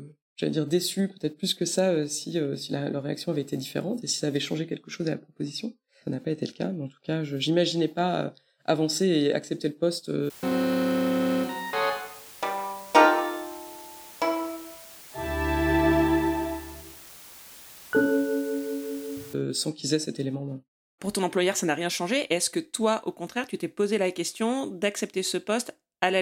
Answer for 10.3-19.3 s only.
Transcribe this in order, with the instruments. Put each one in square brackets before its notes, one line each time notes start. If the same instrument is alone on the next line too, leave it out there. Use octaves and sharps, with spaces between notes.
[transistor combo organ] F#3 C4
A#5
A4 C#5 F#5 G#5 C6 D#6
[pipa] G3
D#4 F4 G4 A4
E4
[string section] D2 E4 G4 E5 A5
[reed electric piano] C#4 A4 F#6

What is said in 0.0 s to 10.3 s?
j'allais dire déçu peut-être plus que ça si si leur réaction avait été différente et si ça avait changé quelque chose à la proposition. Ça n'a pas été le cas, mais en tout cas, je j'imaginais pas avancer et accepter le poste